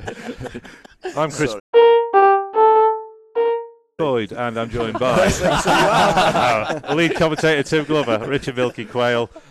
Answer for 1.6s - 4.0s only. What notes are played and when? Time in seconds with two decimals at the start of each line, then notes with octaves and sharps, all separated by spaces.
1.74 A#4
2.14 G4
2.55 A4
3.36 A#4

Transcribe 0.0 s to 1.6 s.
I'm Chris Sorry.